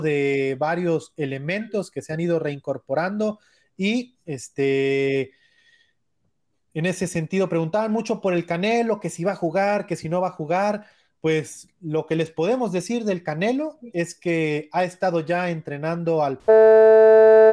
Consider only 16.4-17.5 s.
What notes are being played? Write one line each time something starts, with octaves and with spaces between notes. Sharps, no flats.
A3